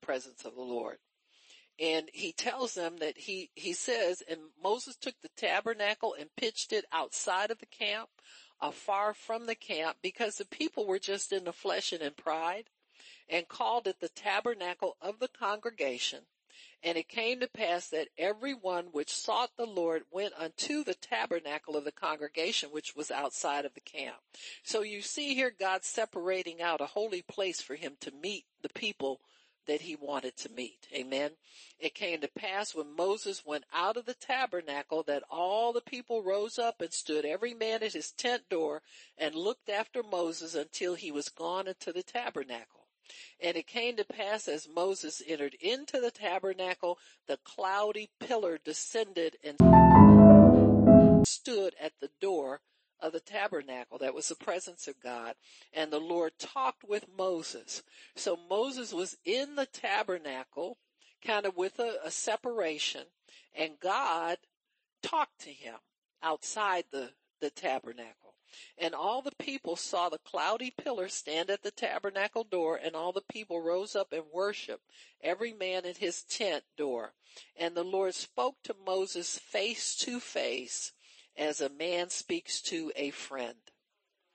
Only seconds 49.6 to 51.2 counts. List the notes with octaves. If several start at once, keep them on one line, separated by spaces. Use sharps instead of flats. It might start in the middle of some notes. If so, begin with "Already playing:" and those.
Already playing: D2 C3 F3
A5
A5
G#1 G#2 G#3 D4 B5
E5
D5
G#2 G#3 B3 E4
F1 E2 C3 G#3 C4 E5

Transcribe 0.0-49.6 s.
presence of the Lord. And he tells them that he, he says, and Moses took the tabernacle and pitched it outside of the camp, uh, afar from the camp, because the people were just in the flesh and in pride, and called it the tabernacle of the congregation. And it came to pass that every one which sought the Lord went unto the tabernacle of the congregation, which was outside of the camp. So you see here God separating out a holy place for him to meet the people that he wanted to meet. Amen. It came to pass when Moses went out of the tabernacle that all the people rose up and stood every man at his tent door and looked after Moses until he was gone into the tabernacle. And it came to pass as Moses entered into the tabernacle, the cloudy pillar descended and